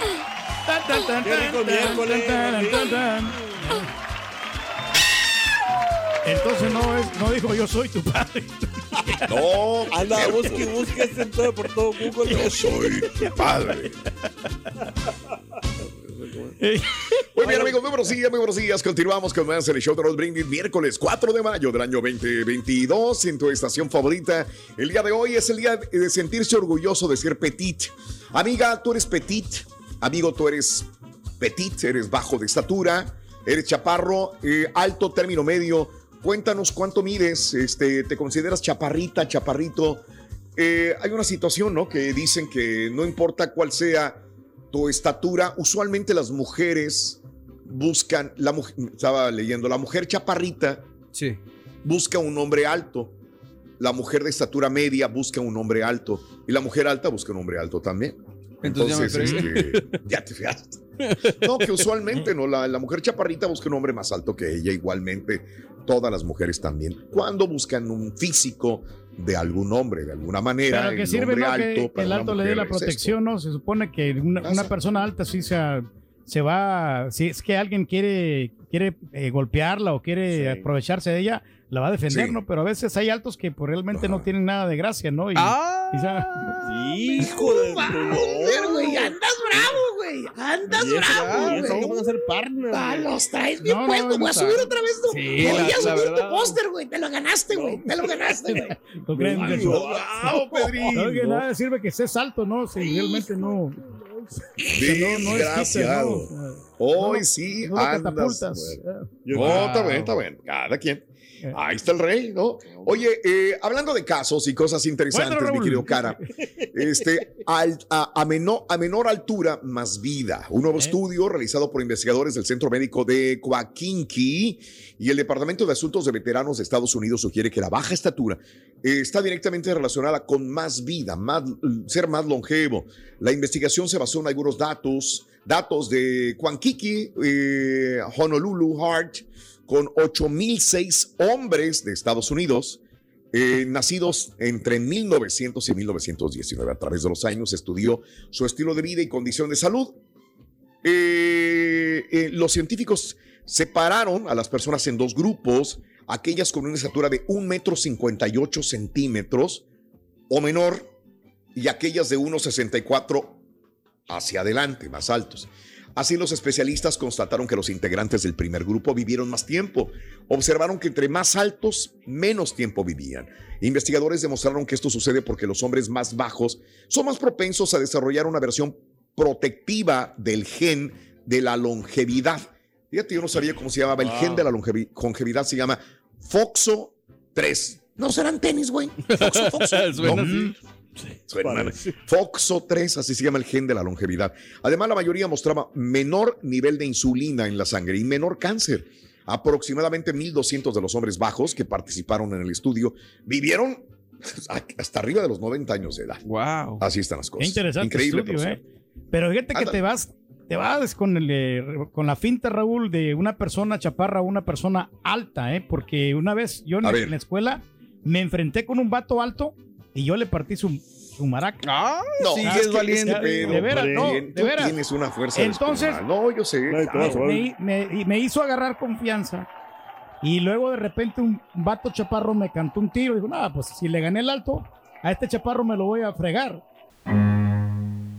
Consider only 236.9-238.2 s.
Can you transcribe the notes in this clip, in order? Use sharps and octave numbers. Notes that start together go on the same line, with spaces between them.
G#2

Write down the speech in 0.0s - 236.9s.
Entonces no es, no dijo yo soy tu padre. No, Anda, busque, busque por todo Google. Yo soy tu padre. Muy bien, amigos, muy buenos días, muy buenos días. Continuamos con más en el show de Roll Brindis, miércoles 4 de mayo del año 2022, en tu estación favorita. El día de hoy es el día de sentirse orgulloso de ser petit. Amiga, tú eres petit. Amigo, tú eres petit, eres bajo de estatura, eres chaparro, eh, alto, término medio. Cuéntanos cuánto mides, este, te consideras chaparrita, chaparrito. Eh, hay una situación, ¿no? Que dicen que no importa cuál sea tu estatura, usualmente las mujeres buscan, la mujer, estaba leyendo, la mujer chaparrita busca un hombre alto, la mujer de estatura media busca un hombre alto y la mujer alta busca un hombre alto también. Entonces ya me Entonces, fregué. este, ya te fijaste. No, que usualmente no, la, la mujer chaparrita busca un hombre más alto que ella, igualmente todas las mujeres también. Cuando buscan un físico de algún hombre, de alguna manera, Pero que el sirve hombre ¿no? que, alto que para el alto le dé la es protección, ¿no? Se supone que una, una persona alta sí se, se va, si es que alguien quiere, quiere eh, golpearla o quiere aprovecharse de ella, la va a defender, Sí. ¿no? Pero a veces hay altos que pues, realmente no tienen nada de gracia, ¿no? Y, Ah. Y ya- Hijo de tu güey, andas bravo, güey. Andas bravo, güey. van a ser partners. Ah, los traes bien No, no, puestos. Voy a subir otra vez tu. Sí, Voy a subir tu póster, güey. Te lo ganaste, güey. Te lo ganaste, güey. ¿Tú crees, muchacho? wow, Pedrito. No, que nada sirve que estés alto, ¿no? Si realmente no. Desgraciado. Hoy sí andas. No, está bien, está bien. Cada quien. Ahí está el rey, ¿no? Oye, eh, hablando de casos y cosas interesantes, Bueno, mi querido cara. Este, al- a, a menor, a menor altura, más vida. Un nuevo estudio realizado por investigadores del Centro Médico de Coaquinqui y el Departamento de Asuntos de Veteranos de Estados Unidos sugiere que la baja estatura eh, está directamente relacionada con más vida, más, ser más longevo. La investigación se basó en algunos datos, datos de Coaquinqui, eh, Honolulu, Hart, con 8006 hombres de Estados Unidos. eh, nacidos entre 1900 y 1919. A través de los años estudió su estilo de vida y condición de salud. Eh, eh, los científicos separaron a las personas en dos grupos, aquellas con una estatura de 1 metro 58 centímetros o menor y aquellas de 1,64 hacia adelante, más altos. Así los especialistas constataron que los integrantes del primer grupo vivieron más tiempo. Observaron que entre más altos, menos tiempo vivían. Investigadores demostraron que esto sucede porque los hombres más bajos son más propensos a desarrollar una versión protectiva del gen de la longevidad. Fíjate, yo no sabía cómo se llamaba. El Wow. gen de la longevi- longevidad se llama FOXO 3. No serán tenis, güey. Foxo, Foxo. No. Suena así. Suena- Foxo 3, así se llama el gen de la longevidad. Además, la mayoría mostraba menor nivel de insulina en la sangre y menor cáncer. Aproximadamente 1.200 de los hombres bajos que participaron en el estudio vivieron hasta arriba de los 90 años de edad. Wow. Así están las Qué cosas. interesante Increíble. estudio, ¿eh? Pero fíjate que te vas, te vas con, el, eh, con la finta, Raúl, de una persona chaparra a una persona alta, ¿eh? Porque una vez yo en, en la escuela me enfrenté con un vato alto y yo le partí su, su maraca. Ah, No, sí, es que valiente. pedo, de veras, no, de veras. tienes una fuerza Entonces. No, yo sé. me, me- me- y me hizo agarrar confianza. Y luego de repente un vato chaparro me cantó un tiro. Dijo, nada, pues si le gané el alto, a este chaparro me lo voy a fregar.